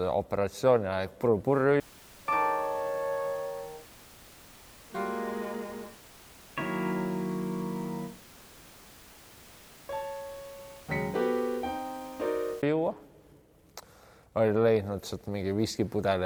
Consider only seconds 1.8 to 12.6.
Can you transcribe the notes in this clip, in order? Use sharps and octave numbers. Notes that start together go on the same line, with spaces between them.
D#3 C#5 A5 D6
G3 G#3 A#3 F4 F#4
D#3 F#3 A#3 E4 C#5
C#5 A5
D#2 C#3 F#3 G#3 B6 C#7
B3 F#4 G4 A4 B4 C5
C4 D#4 G5
D#4 F#4 A#4 C5 D5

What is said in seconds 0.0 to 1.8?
operatsiooni aeg purru-purru